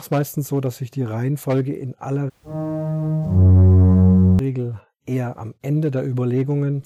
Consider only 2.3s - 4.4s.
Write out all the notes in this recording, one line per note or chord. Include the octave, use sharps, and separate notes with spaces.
D#3
F#2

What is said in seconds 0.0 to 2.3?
es meistens so, dass ich die Reihenfolge in aller